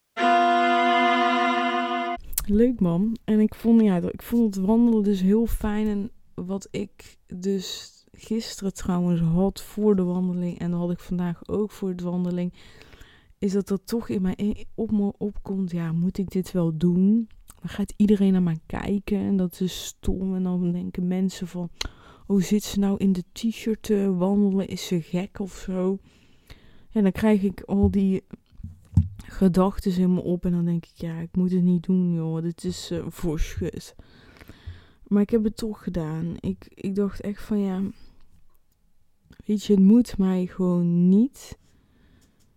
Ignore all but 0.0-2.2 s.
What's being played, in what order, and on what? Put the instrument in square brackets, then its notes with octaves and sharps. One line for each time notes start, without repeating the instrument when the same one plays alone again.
[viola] B3 F4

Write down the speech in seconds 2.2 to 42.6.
leuk man. En ik vond, ja, ik vond het wandelen dus heel fijn. En wat ik dus gisteren trouwens had voor de wandeling en dat had ik vandaag ook voor de wandeling, is dat er toch in mij op me opkomt, ja, moet ik dit wel doen? Dan gaat iedereen naar mij kijken en dat is stom. En dan denken mensen van, oh zit ze nou in de t-shirt te wandelen? Is ze gek of zo? En dan krijg ik al die gedachten in me op en dan denk ik, ja, ik moet het niet doen joh, dit is uh, voorschut. Maar ik heb het toch gedaan. Ik, ik dacht echt van ja, weet je, het moet mij gewoon niet.